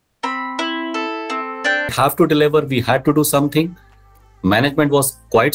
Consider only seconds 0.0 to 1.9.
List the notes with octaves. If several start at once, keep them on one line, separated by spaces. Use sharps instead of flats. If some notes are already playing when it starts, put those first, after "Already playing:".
C4 B5
E4
A4
C4
D4 G5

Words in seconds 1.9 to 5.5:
have to deliver. We had to do something. Management was quite